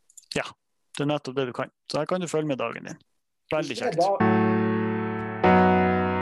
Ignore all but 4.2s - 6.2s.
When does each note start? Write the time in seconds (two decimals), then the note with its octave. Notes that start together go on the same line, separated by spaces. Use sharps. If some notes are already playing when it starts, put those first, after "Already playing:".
Already playing: A2 F#3 A3
5.44 F#2 F#3 B3 D#4